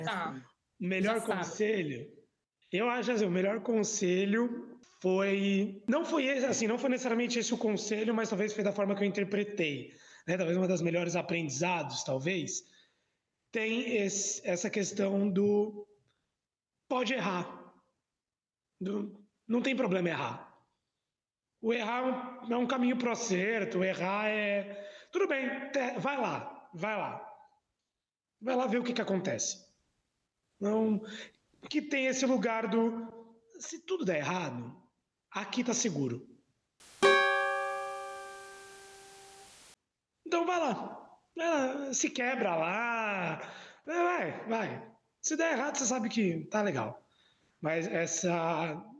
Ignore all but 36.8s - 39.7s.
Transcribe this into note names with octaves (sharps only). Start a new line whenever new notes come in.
G4 C#5